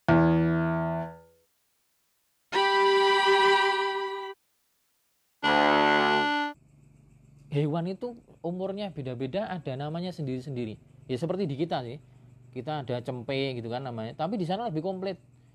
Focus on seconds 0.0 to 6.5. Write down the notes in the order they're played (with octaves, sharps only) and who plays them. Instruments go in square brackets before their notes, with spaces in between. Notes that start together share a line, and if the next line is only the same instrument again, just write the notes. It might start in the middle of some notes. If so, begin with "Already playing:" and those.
[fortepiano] E2
[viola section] G4 B5
[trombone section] D2 [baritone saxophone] D4